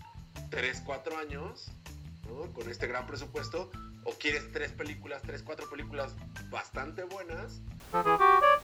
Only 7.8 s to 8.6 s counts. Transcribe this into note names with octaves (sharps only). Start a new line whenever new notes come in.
F3 A4
E3 G#4
F#4 G4
C#5 D5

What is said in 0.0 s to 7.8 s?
3, 4 años con este gran presupuesto, o quieres tres películas, tres, cuatro películas bastante buenas,